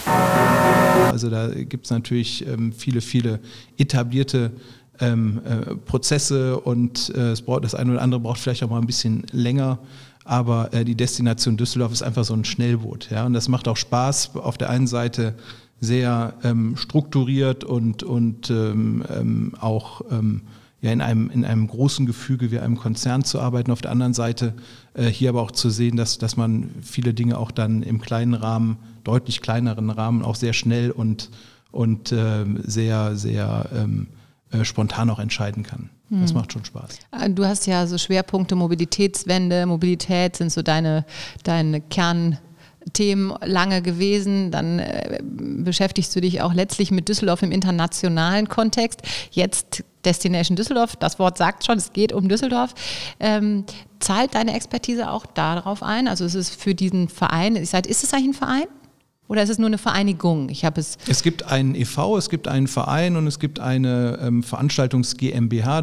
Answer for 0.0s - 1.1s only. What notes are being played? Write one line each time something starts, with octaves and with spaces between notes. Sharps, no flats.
F#1 E2 B2 F#3
F#1 E2 B2 F#3
F#1 E2 B2 F#3
B2 F#3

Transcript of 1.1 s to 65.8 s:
Also da gibt es natürlich ähm, viele, viele etablierte ähm, äh, Prozesse und äh, es braucht, das eine oder andere braucht vielleicht auch mal ein bisschen länger. Aber äh, die Destination Düsseldorf ist einfach so ein Schnellboot. Ja? Und das macht auch Spaß. Auf der einen Seite sehr ähm, strukturiert und, und ähm, ähm, auch ähm, ja in einem, in einem großen Gefüge wie einem Konzern zu arbeiten, auf der anderen Seite äh, hier aber auch zu sehen, dass, dass man viele Dinge auch dann im kleinen Rahmen, deutlich kleineren Rahmen auch sehr schnell und, und äh, sehr, sehr ähm, äh, spontan auch entscheiden kann. Das hm. macht schon Spaß. Äh, du hast ja so Schwerpunkte Mobilitätswende, Mobilität sind so deine, deine Kern. Themen lange gewesen. Dann äh, beschäftigst du dich auch letztlich mit Düsseldorf im internationalen Kontext. Jetzt Destination Düsseldorf, das Wort sagt schon, es geht um Düsseldorf. Ähm, zahlt deine Expertise auch darauf ein? Also ist es für diesen Verein, ist es eigentlich ein Verein? Oder ist es nur eine Vereinigung? Ich habe es. Es gibt einen e.V., es gibt einen Verein und es gibt eine ähm, Veranstaltungs GmbH.